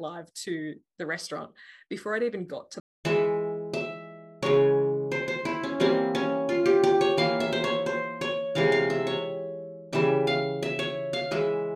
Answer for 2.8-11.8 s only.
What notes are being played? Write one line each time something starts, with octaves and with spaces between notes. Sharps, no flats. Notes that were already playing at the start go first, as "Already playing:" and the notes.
E3 G#3 E5
E5
C#3 E3 G#3 C#5
C5
C5
E4
C#4
E3 G3 A#3 C4
C#4
F4
G4
G4
C#5
E3 A#3 F5
E5
C5
C#5
C5
C#5
C3 E3 G#3 F5
F5
E5
C#5
C#3 E3 G3 E5
F5
E5
C#5
F5
E3 G#3 E5